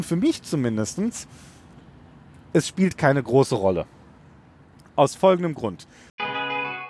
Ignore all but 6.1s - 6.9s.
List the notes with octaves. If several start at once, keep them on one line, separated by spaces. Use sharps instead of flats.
C#3 G#3 B3 G#4 B4
G#4 B4
G#4 B4
F#4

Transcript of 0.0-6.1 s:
für mich zumindestens es spielt keine große Rolle. Aus folgendem Grund.